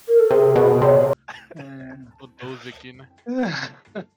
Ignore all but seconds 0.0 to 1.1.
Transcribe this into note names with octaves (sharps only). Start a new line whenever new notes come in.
A#4
A4
C3 G#4
B2
C3 C#5 D5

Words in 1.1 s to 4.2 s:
É. no 12 aqui, né?